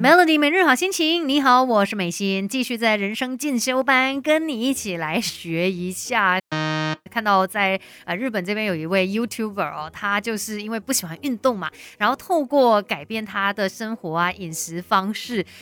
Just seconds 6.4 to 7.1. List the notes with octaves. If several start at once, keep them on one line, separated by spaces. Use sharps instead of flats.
D#3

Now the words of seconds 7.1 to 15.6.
看到在呃日本这边有一位 YouTuber 哦，他就是因为不喜欢运动嘛，然后透过改变他的生活啊饮食方式，